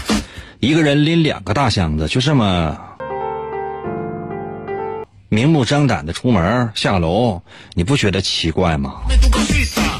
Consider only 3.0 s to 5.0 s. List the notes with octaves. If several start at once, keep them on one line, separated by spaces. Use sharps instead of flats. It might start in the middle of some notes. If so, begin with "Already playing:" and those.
Already playing: D2 C3 A#4 C5
G4
A4
G4
A1 G2 D3 A3 F4
G4
G4
A4